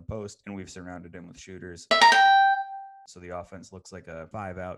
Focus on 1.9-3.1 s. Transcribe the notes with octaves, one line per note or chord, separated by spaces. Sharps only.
E5
A#5
G5